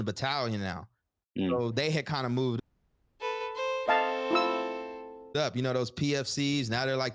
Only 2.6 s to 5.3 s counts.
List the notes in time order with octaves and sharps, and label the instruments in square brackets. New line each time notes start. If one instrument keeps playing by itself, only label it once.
[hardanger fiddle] A4 B4
C5
[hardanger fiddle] C4 A4 [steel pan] D#5 F5 A5
[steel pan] E4 F4 E6